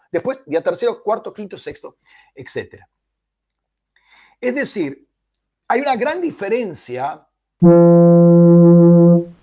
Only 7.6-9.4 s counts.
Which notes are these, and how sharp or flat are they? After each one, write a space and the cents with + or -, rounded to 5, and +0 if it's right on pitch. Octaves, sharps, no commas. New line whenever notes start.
F3 -35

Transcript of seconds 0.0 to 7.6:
Después, día tercero, cuarto, quinto, sexto, etc. Es decir, hay una gran diferencia,